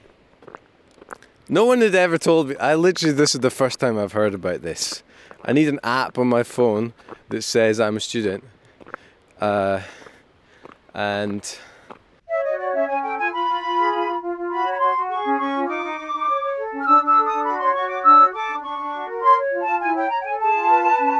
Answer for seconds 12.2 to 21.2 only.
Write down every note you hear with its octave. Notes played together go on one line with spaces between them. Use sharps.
C#5 E5
F#4 D#5
C#5 D5
C#4 E5
C#4 G#5
A4 G5
F4 G#5
F4 B5
F4
F4
G#4
F4
F4
F4
F4
F#4 B5
C#5
B5
F#4 C6
F#4
G#4 C#6
C#4
C#4 C#6
F4
D#4 D6
D#4
D#4
D#4
C#5
C#5
A4
C#4
F6
D4 E6
D4
E6
A4
D#6
D4
F#4 B5
C#5 C6
F#4 C#6
C#5 D6
D4 E6
F#4
A4 D6
D4
D4 C#6
D4
F#4
A#4
C#5 C6
C#5
F4
F4 A5
E4 G#5
C#5 G5
C#5 A#5
G5
A4 G#5
G#4 A5
F4
B4
B4
C#4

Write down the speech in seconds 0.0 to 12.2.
No one had ever told me. I literally, this is the first time I've heard about this. I need an app on my phone that says I'm a student. Uh, and